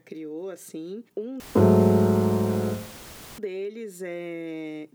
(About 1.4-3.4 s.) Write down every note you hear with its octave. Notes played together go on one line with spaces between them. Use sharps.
G#2 F#3 A3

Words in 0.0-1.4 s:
criou, assim. Um